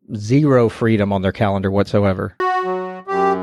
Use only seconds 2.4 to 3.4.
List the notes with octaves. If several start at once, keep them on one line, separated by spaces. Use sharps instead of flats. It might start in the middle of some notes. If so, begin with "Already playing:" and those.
Already playing: F#4
F#3
F#2 G4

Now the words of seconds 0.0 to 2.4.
zero freedom on their calendar whatsoever.